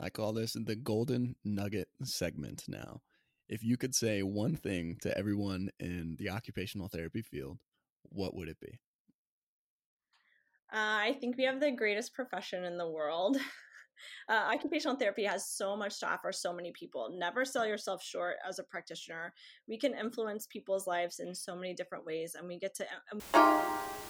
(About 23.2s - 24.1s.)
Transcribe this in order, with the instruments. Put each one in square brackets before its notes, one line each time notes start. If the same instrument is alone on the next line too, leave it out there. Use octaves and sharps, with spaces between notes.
[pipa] G#3 D#4 F4 G4